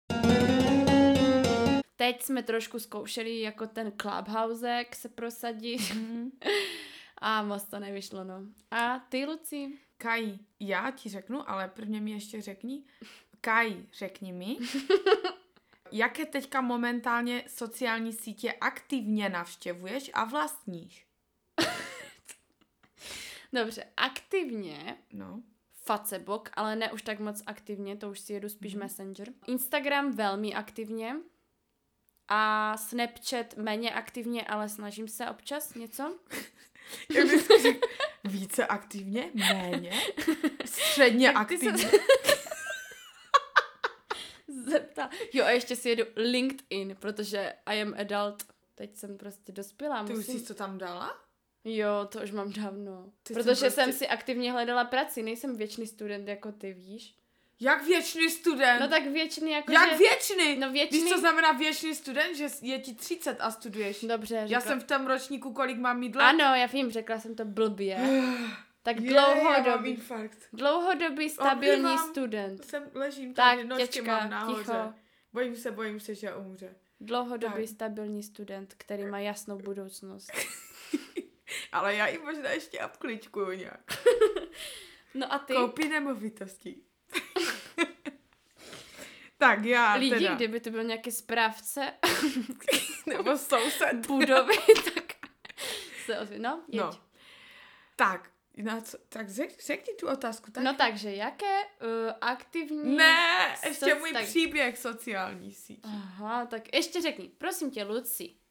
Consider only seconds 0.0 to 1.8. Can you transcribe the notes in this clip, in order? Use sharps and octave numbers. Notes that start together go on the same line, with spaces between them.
A#3
A#3
B3
B3
C4
C4
C#4
C#4
C4
A#3
C#4